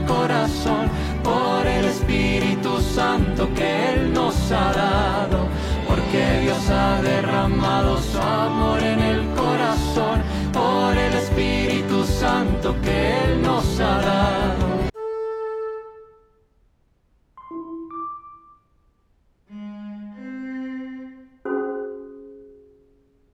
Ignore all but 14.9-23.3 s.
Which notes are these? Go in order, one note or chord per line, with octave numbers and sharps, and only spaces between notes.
A4
C6
E4
D6
G#3
C4
C#4 F#4 G#4 C5 D#6